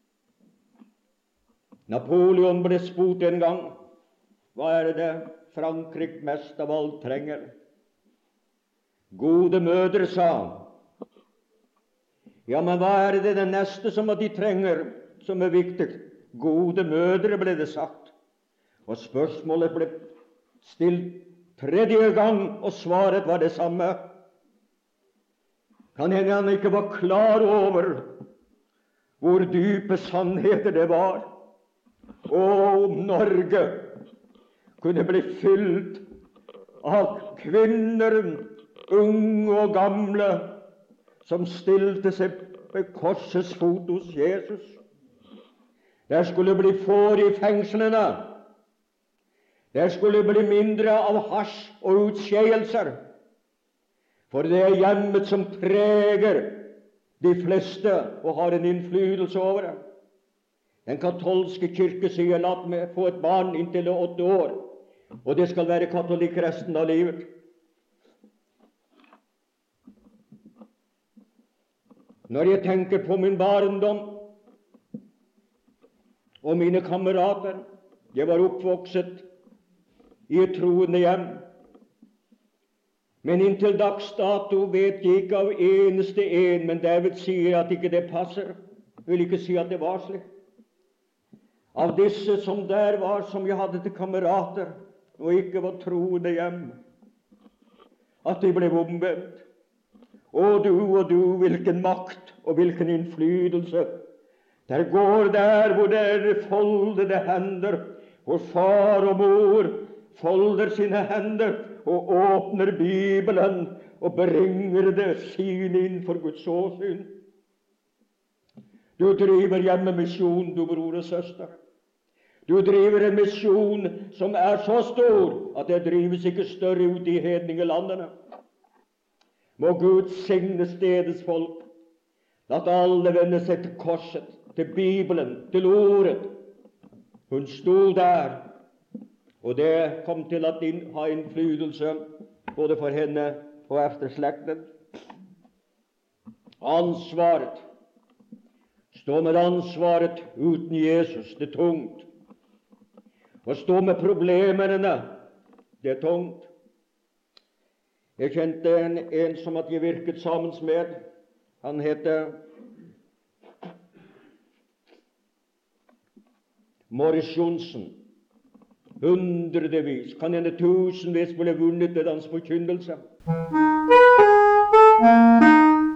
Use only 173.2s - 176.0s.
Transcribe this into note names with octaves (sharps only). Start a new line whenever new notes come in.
E3
D#4
B4
G#4
A4
A#3
D#4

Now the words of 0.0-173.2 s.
Napoleon ble spurt en gang hva er det Frankrike mest av alt trenger. Gode mødre, sa han. Ja, men hva er det det neste som de trenger, som er viktig? Gode mødre, ble det sagt. Og spørsmålet ble stilt tredje gang, og svaret var det samme. Kan hende han ikke var klar over hvor dype sannheter det var. Om Norge kunne bli fylt av kvinner, unge og gamle, som stilte seg ved korsets fot hos Jesus. Der skulle bli får i fengslene det skulle bli mindre av hasj og utskeielser. For det er hjemmet som preger de fleste og har en innflytelse over det. Den katolske kirke sier 'la meg få et barn inntil åtte år', og det skal være katolikk resten av livet. Når jeg tenker på min barndom og mine kamerater Jeg var oppvokset i et troende hjem. Men inntil dags dato vet jeg ikke av eneste en, men David sier at ikke det passer. Jeg vil ikke si at det var slik. Av disse som der var, som jeg hadde til kamerater, og ikke var troende hjem, at de ble omvendt. Å, du og du, hvilken makt og hvilken innflytelse. Der går der hvor dere er foldede hender, hvor far og mor folder sine hender og åpner Bibelen og bringer det sine inn for Guds åsyn. Du driver hjemmemisjon, du bror og søster. Du driver en misjon som er så stor at det drives ikke større ut i hedningelandene. Må Gud signe stedets folk. La alle vende seg til korset, til Bibelen, til Ordet. Hun sto der og det kom til å ha innflytelse både for henne og efter slekten. Ansvaret Stå med ansvaret uten Jesus, det er tungt. Å stå med problemene, det er tungt. Jeg kjente en, en som at jeg virket sammen med. Han heter Morris Johnsen. Hundrevis, kan hende tusenvis, ble vunnet ved hans forkynnelse.